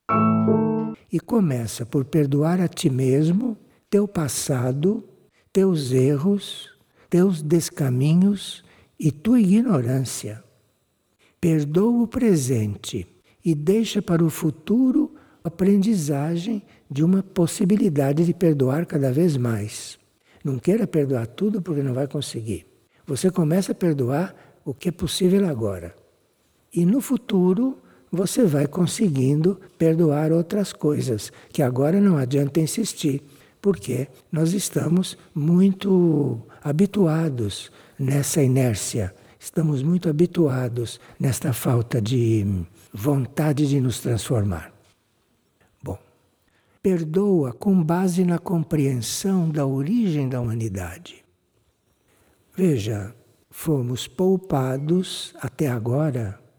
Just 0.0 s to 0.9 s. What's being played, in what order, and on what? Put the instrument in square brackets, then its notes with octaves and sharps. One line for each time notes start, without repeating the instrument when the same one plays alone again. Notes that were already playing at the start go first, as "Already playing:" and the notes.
[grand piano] A2 E3 A3 C#6 E6
D#3 A3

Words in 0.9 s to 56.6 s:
e começa por perdoar a ti mesmo, teu passado, teus erros, teus descaminhos e tua ignorância. Perdoa o presente e deixa para o futuro a aprendizagem de uma possibilidade de perdoar cada vez mais. Não queira perdoar tudo porque não vai conseguir. Você começa a perdoar o que é possível agora. E no futuro você vai conseguindo perdoar outras coisas, que agora não adianta insistir, porque nós estamos muito habituados nessa inércia, estamos muito habituados nesta falta de vontade de nos transformar. Bom, perdoa com base na compreensão da origem da humanidade. Veja, fomos poupados até agora